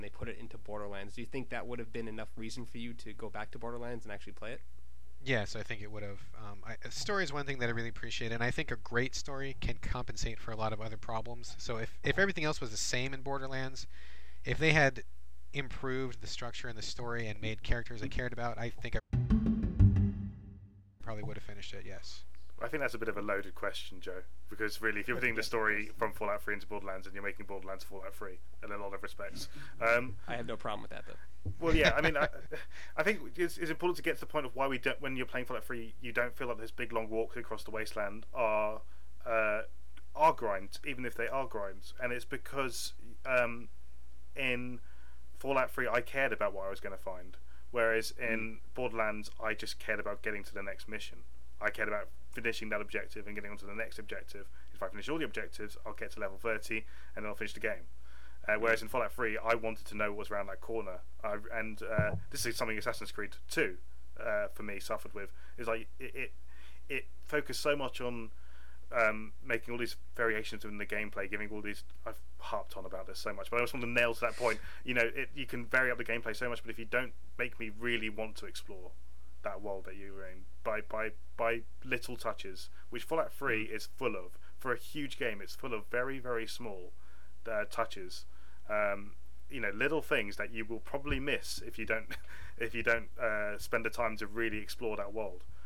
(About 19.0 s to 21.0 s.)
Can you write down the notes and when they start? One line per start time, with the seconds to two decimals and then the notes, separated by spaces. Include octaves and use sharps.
19.13 B2
19.30 A3
19.46 A3
19.63 F3
19.79 G2
19.96 G2